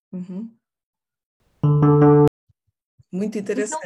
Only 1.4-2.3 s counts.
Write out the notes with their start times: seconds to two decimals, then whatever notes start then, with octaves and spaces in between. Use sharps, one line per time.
1.64 D3
1.83 D3
2.02 D3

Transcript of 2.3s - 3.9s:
Muito interessante.